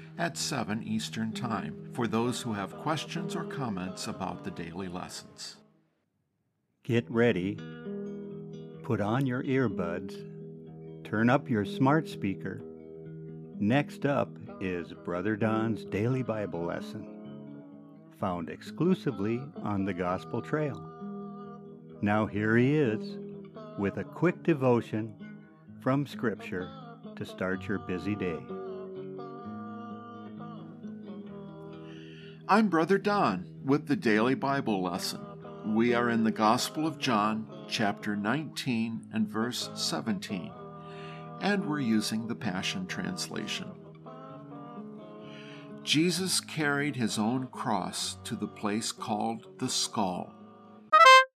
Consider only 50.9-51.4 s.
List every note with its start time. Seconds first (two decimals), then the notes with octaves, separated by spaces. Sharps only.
50.93 D#5
50.99 E5
51.05 C5